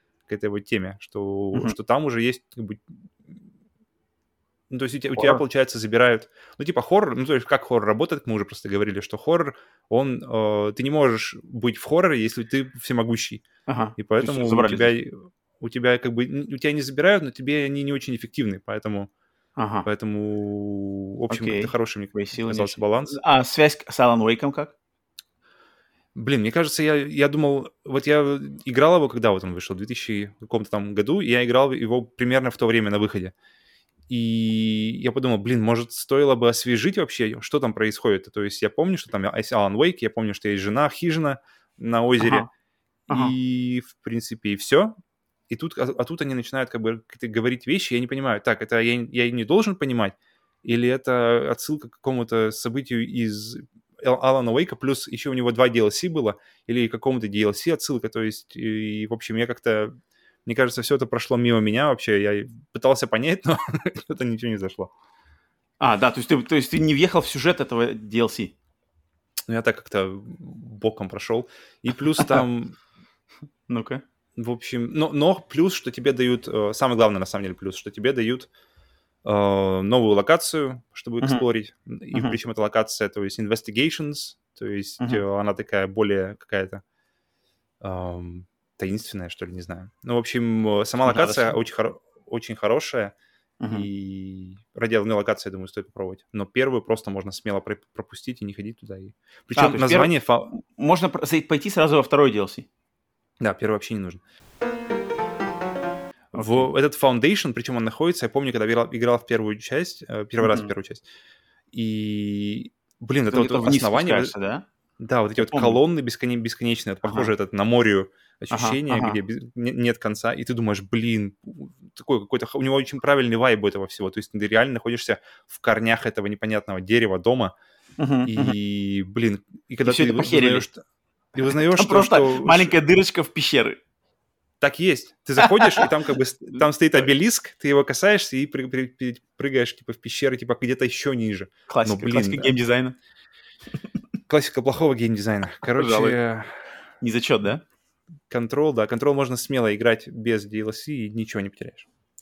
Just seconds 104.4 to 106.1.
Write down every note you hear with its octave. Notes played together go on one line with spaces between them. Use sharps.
A#3 B3 B4
G3 A#3 A#4
A#4
F3 A3 A4
G3 G4
F3
F#3 F#4
C#4
F3 F4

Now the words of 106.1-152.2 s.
В этот Foundation, причем он находится, я помню, когда играл, играл в первую часть, э, первый раз в первую часть, и, блин, это вот основание, да? да, вот эти Я вот помню. колонны бесконе- бесконечные, это Ага. похоже этот на морю ощущение, ага. где нет конца, и ты думаешь, блин, такой какой-то, у него очень правильный вайб этого всего, то есть ты реально находишься в корнях этого непонятного дерева дома, и, блин, и когда всё ты узнаешь, ты узнаешь, Там что, просто что- маленькая дырочка в пещеры. Так есть. Ты заходишь, и там как бы там стоит обелиск, ты его касаешься и пры- пры- пры- прыгаешь типа в пещеры, типа где-то еще ниже. Классика, Ну, блин, классика да. геймдизайна. Классика плохого геймдизайна. Короче, Пожалуй. Не зачет, да? Control, да, Control можно смело играть без DLC и ничего не потеряешь.